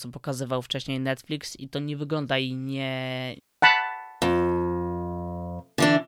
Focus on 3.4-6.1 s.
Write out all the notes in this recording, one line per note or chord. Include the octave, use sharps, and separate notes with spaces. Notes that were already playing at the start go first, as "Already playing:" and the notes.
F#5 A5 B5
F2
D3 E3 D4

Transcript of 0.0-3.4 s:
co pokazywał wcześniej Netflix i to nie wygląda i nie,